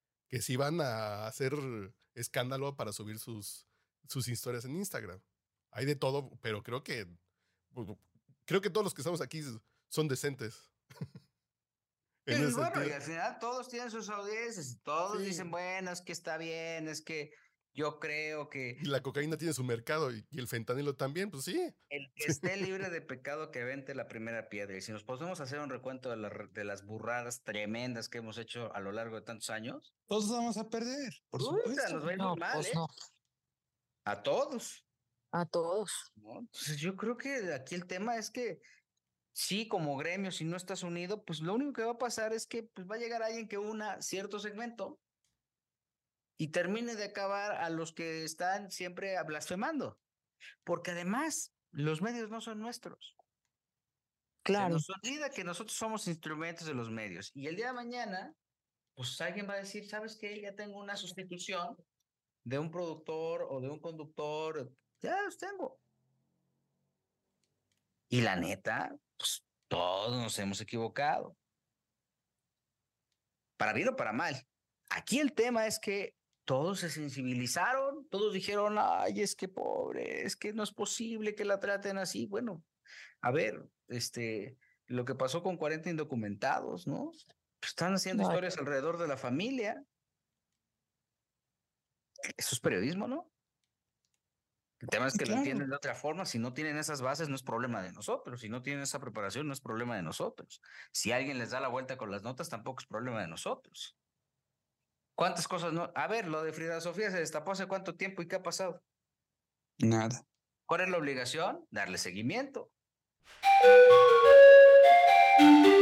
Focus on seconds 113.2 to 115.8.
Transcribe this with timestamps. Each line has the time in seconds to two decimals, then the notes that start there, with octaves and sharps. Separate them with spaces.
113.44 G5
113.62 B4
113.89 C#6
114.08 A#4
114.24 C#5
114.83 F5
115.07 G5
115.38 D4
115.63 G4